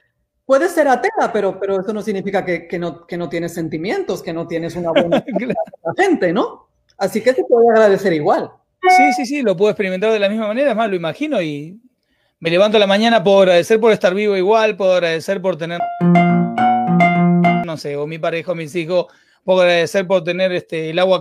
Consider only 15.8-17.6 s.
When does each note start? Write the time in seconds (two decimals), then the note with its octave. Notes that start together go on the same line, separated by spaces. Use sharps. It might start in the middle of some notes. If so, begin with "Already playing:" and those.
Already playing: F5
16.01 F3
16.15 F5
16.29 A#2
16.58 A#2 F#5
16.87 F3
17.00 F5
17.15 F3
17.44 A#2 F5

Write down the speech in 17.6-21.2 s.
no sé, o mi pareja o mis hijos, puedo agradecer por tener este, el agua